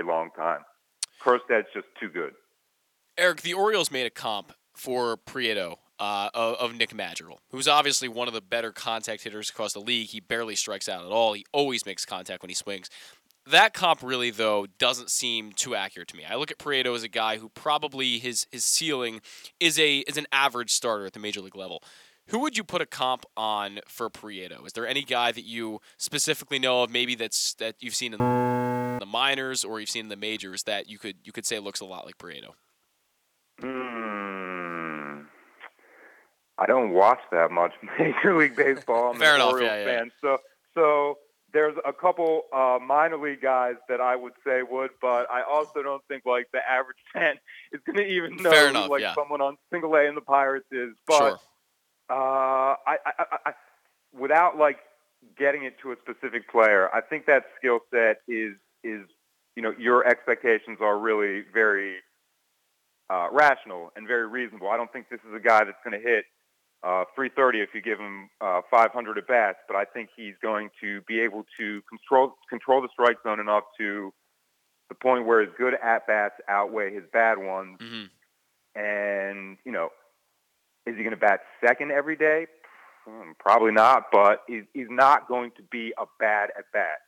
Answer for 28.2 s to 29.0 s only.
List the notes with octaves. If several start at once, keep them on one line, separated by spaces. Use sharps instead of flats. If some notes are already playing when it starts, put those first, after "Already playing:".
Already playing: B2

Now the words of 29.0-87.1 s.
the minors or you've seen in the majors that you could you could say looks a lot like Prieto? Hmm. I don't watch that much Major League Baseball. I'm Fair an enough, Orioles yeah, yeah. fan, so so there's a couple uh, minor league guys that I would say would, but I also don't think like the average fan is going to even know Fair enough, like yeah. someone on single A in the Pirates is. But Sure. Uh, I, I, I, I, without like getting it to a specific player, I think that skill set is is you know your expectations are really very uh, rational and very reasonable. I don't think this is a guy that's going to hit uh, 330 if you give him uh, 500 at bats, but I think he's going to be able to control control the strike zone enough to the point where his good at bats outweigh his bad ones. Mm-hmm. And you know, is he going to bat second every day? Hmm, Probably not, but he's, he's not going to be a bad at bat.